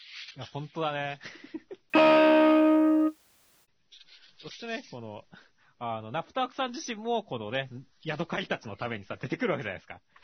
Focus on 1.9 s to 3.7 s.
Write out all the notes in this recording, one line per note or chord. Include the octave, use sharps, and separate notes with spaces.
D#4 C#5 D#5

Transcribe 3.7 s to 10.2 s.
そしてね、この、あの、ナプタークさん自身も、このね、ヤドカリたちのためにさ、出てくるわけじゃないですか。